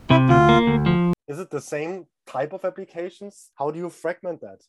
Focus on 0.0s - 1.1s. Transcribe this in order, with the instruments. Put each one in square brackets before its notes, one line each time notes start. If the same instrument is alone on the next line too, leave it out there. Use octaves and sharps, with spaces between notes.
[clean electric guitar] C3 [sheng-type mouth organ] E4
[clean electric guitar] D2 [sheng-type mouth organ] F4
[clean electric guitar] A#3
D2
F3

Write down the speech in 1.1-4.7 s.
Is it the same type of applications? How do you fragment that?